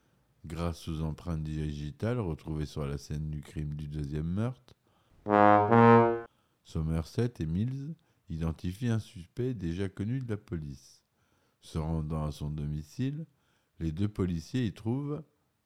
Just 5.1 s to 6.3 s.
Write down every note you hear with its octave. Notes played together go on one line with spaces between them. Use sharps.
G#2
A#2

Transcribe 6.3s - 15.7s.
Somerset et Mills identifient un suspect déjà connu de la police. Se rendant à son domicile, les deux policiers y trouvent